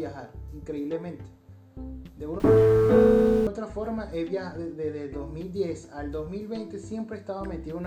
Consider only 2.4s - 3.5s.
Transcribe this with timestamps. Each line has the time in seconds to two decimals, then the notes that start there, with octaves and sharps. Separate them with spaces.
2.44 A2 A3
2.89 A3 B3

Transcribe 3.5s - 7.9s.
u otra forma, he viajado desde 2010 al 2020, siempre he estado metido en un